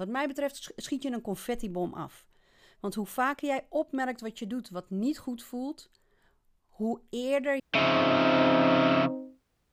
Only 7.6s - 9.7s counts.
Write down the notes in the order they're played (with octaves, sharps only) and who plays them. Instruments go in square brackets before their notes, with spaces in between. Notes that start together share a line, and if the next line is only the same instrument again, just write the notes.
[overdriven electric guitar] C#3 F3 [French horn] C4 [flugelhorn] D#4 [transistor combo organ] E5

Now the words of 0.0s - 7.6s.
Wat mij betreft schiet je een confettibom af. Want hoe vaker jij opmerkt wat je doet wat niet goed voelt, hoe eerder